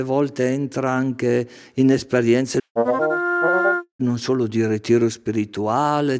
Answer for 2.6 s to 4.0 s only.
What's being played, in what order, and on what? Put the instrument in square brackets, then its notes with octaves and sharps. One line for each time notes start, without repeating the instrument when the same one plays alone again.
[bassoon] A#2 [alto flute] A#3
[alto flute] B3
[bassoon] B2
[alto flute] C4
[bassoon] D#3 [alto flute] F4
[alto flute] F4
[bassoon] E3
F3
F#3
G3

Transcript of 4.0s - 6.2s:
non solo di ritiro spirituale,